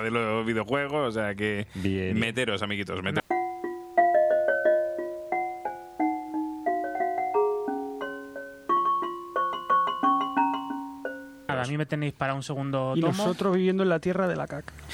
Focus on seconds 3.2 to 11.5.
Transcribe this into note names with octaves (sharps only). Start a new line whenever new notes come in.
F4 F#5
F4
F4 F5
D#5
C5 D#5
C#5
F4 D#5
F4
F4 F#5
C5 G#5
D#4 F#5
D#4
F#4 F5
C#5
F#5
F#4 F5
F#5
G#4 A#5
C#4
C#5 C6
C#5
F4 C#6
C6
C#6
F4 C6
C5 C#6
C6
C5 C#6
C6
C#4 C#6
C6
C#4 A#5
C6
C#4
C5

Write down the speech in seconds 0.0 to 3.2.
de los videojuegos, o sea que Bien. meteros, amiguitos, meteros.